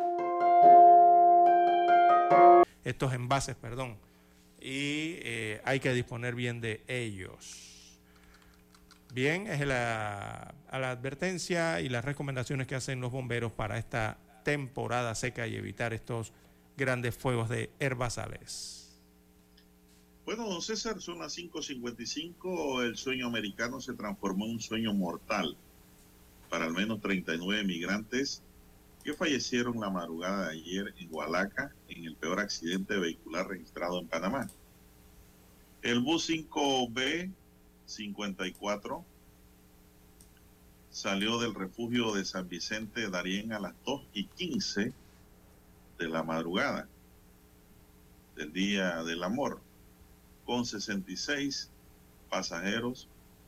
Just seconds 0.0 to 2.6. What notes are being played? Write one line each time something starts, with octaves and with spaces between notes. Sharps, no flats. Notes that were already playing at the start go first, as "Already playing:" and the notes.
Already playing: F4
C5
F5
F3 G#3 C4 F4
G5
G5
F5
D#5
F3 A#3 F4 C#5